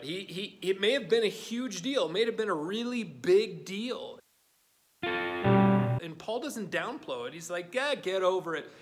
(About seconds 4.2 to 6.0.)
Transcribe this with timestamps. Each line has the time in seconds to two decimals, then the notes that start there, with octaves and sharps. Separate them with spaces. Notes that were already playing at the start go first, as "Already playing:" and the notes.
5.03 F4 A4
5.44 B2 G3 C#4 F#4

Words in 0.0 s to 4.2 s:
He, he, it may have been a huge deal. It may have been a really big deal.